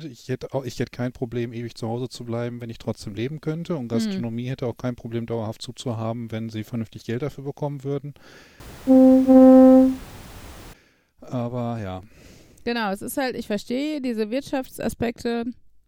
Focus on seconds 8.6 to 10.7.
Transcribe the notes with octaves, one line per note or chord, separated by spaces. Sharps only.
C4
C4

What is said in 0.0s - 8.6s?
Ich hätte auch, ich hätte kein Problem, ewig zu Hause zu bleiben, wenn ich trotzdem leben könnte. Und Gastronomie hätte auch kein Problem, dauerhaft zuzuhaben, wenn sie vernünftig Geld dafür bekommen würden.